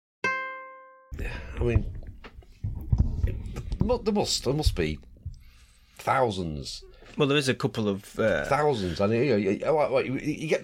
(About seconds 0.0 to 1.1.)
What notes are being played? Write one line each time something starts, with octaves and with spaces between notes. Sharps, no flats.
C5